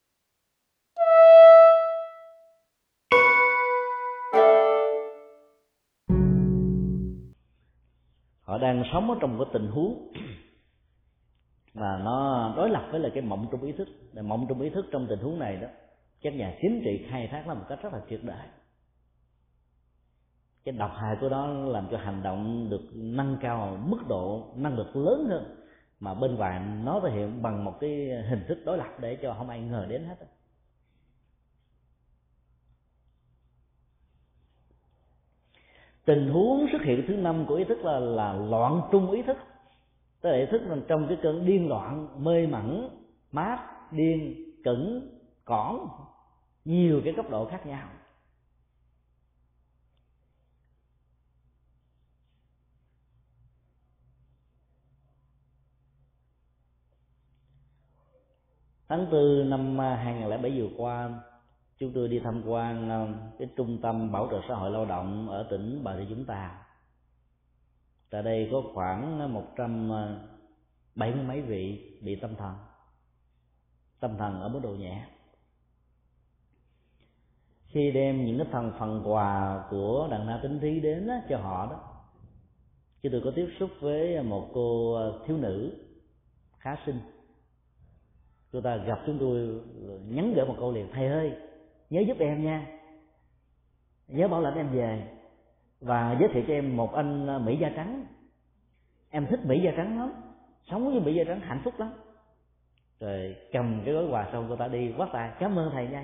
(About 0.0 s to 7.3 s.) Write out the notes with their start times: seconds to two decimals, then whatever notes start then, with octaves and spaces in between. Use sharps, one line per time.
0.99 E5
3.12 B4 C#6
4.33 D4 A4 E5 F5 G5
6.09 B1 C#3 F#3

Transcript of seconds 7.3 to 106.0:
họ đang sống ở trong cái tình huống mà nó đối lập với là cái mộng trong ý thức. Mộng trong ý thức trong tình huống này đó các nhà chính trị khai thác nó một cách rất là triệt để cái độc hại của đó làm cho hành động được nâng cao mức độ, năng lực lớn hơn, mà bên ngoài nó thể hiện bằng một cái hình thức đối lập để cho không ai ngờ đến hết tình huống xuất hiện thứ năm của ý thức là là loạn trung ý thức. Tức là ý thức trong cái cơn điên loạn, mê mẩn, mát, điên cẩn cỏn nhiều cái cấp độ khác nhau. Tháng tư năm à, 2007 vừa qua, chúng tôi đi tham quan à, cái trung tâm bảo trợ xã hội lao động ở tỉnh bà rịa vũng tàu. Tại đây có khoảng à, một trăm bảy mươi mấy vị bị tâm thần. Tâm thần ở mức độ nhẹ khi đem những cái phần phần quà của đàn na tính thí đến đó, cho họ đó. Chứ tôi có tiếp xúc với một cô thiếu nữ khá xinh. Cô ta gặp chúng tôi nhắn gửi một câu liền thầy ơi nhớ giúp em nha. Nhớ bảo lãnh em về và giới thiệu cho em một anh mỹ da trắng. Em thích mỹ da trắng lắm sống với mỹ da trắng hạnh phúc lắm rồi cầm cái gói quà xong cô ta đi, quát tay, cảm ơn thầy nha,